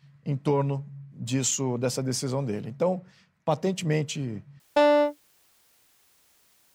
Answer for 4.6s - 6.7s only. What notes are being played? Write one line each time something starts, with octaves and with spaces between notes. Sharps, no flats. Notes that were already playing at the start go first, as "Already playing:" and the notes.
D4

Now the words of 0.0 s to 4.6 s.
em torno disso, dessa decisão dele. Então, patentemente